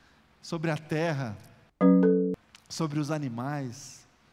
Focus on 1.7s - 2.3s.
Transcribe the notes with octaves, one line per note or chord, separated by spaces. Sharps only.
F#3 C#4 B4
A4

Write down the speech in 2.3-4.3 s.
sobre os animais,